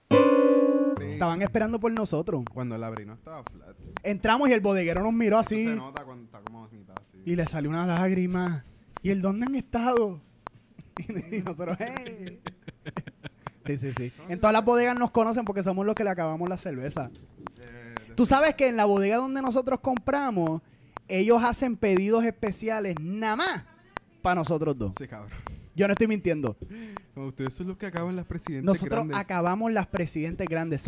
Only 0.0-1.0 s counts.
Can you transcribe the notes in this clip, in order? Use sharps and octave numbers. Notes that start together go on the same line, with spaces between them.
C#4 D4 B4 C5 D5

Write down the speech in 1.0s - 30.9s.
abrí- Estaban esperando por nosotros. Cuando la abrí no estaba flat. Entramos y el bodeguero nos miró así se nota cuando está como a mitad así. y le salió una lágrima. ¿Y el dónde han estado? y nosotros, "Hey". Sí, sí, sí. En todas las bodegas nos conocen porque somos los que le acabamos la cerveza. Tú sabes que en la bodega donde nosotros compramos, ellos hacen pedidos especiales nada más para nosotros dos. Sí, cabrón. Yo no estoy mintiendo. Como ustedes son los que acaban las presidentes Nosotros grandes. acabamos las presidentes grandes.